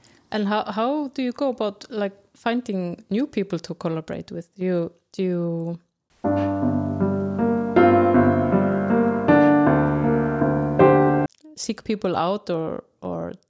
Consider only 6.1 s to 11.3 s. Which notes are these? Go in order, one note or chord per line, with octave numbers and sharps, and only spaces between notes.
G2 D4
G1
G3
A#3
G2 C4 F4
G1
G3
A#3
D3 D4
D2
A#3
D2
D3 G4 C5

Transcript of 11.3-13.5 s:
seek people out or or